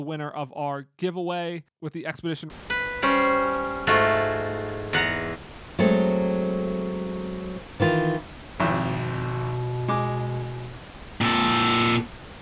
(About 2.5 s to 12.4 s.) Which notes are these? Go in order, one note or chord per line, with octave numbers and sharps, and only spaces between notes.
B4
G3 C#4 C5
G#2 A3 F4 F#4 C6
E2 F#5 A#5
F#3 G#3 A3 C4 A4
D#3 E3 F4
G#1 F2 B2 E4
G#3 D6
A#2 A4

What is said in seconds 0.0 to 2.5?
winner of our giveaway with the Expedition